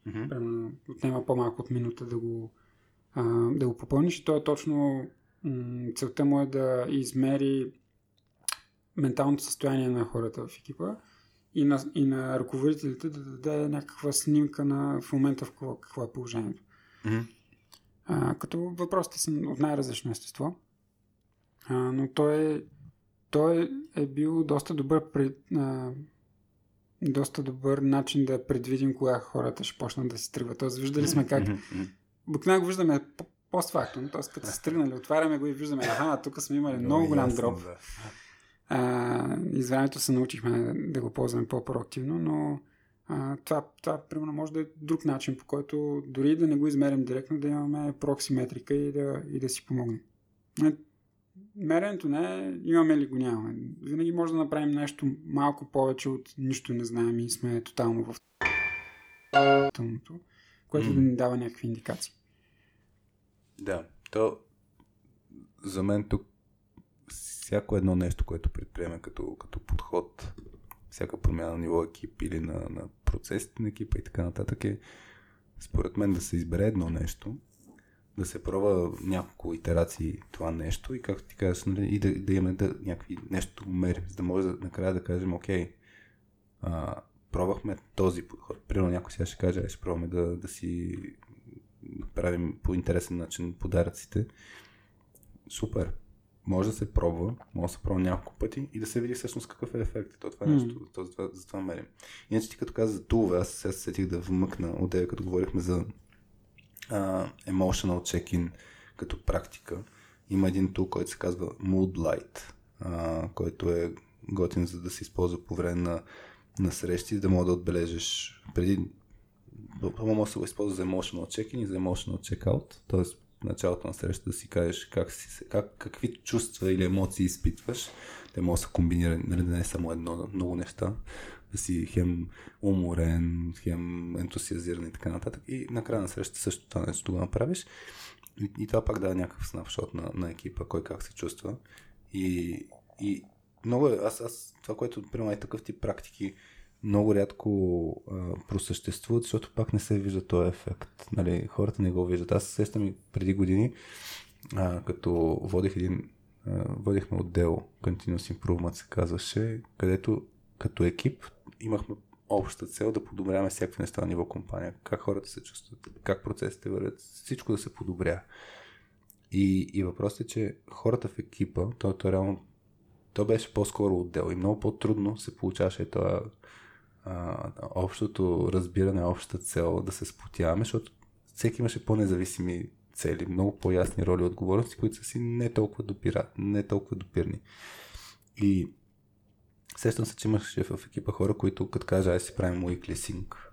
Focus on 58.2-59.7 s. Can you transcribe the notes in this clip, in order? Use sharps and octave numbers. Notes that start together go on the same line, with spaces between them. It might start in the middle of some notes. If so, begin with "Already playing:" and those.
A6 D7
C#3 C#5 F5